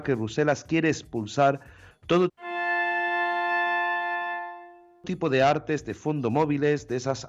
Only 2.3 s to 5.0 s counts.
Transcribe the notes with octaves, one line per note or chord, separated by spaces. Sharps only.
F4 A5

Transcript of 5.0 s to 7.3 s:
tipo de artes de fondo móviles de esas